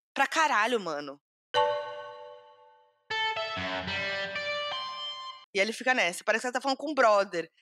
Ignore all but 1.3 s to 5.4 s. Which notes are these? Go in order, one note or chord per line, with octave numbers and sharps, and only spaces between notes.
B4 D5 A5 C#6
A4
E5
F#2
G3
D5
C6